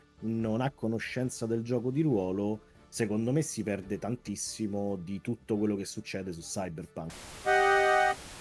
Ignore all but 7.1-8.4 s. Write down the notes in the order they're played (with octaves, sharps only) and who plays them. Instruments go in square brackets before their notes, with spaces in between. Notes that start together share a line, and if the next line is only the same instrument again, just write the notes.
[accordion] G4 D#5 F#5